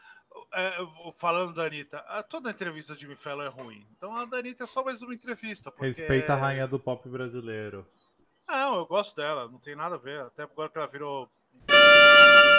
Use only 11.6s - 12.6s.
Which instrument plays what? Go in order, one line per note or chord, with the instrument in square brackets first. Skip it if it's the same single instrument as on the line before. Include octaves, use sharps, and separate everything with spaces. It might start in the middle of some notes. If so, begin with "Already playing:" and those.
[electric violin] D5 F6